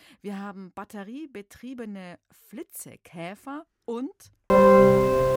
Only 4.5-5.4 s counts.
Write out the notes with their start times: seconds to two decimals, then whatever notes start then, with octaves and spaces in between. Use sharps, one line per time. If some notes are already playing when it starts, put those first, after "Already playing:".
Already playing: G3 C5
4.75 C3
5.10 C3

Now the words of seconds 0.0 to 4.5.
Wir haben batteriebetriebene Flitzekäfer und